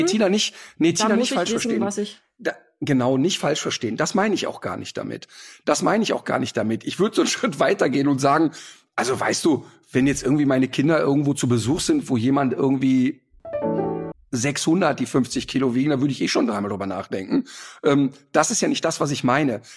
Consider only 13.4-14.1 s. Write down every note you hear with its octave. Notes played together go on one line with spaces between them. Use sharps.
E5
D5
E3 A3 D4 A4 C#5
G4
F#4 A4